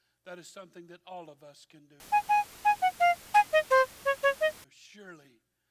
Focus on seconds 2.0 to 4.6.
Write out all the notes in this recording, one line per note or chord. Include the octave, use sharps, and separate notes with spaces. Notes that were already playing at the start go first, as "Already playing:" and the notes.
G#5
G#5
G#5
F#5
F5
G#5
D#5
C5
C#5
C#5
D#5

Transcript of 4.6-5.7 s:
Surely,